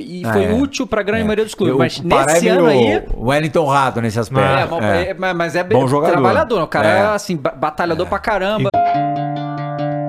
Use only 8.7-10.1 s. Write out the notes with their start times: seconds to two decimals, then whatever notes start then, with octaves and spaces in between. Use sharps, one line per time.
8.74 G#3 F5
8.94 D3
9.16 D3
9.36 D4
9.58 D3
9.79 D3